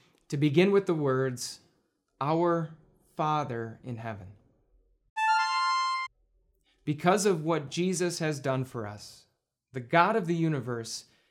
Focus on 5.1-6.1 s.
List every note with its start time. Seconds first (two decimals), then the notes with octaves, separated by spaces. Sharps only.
5.17 A5
5.28 F6
5.39 C6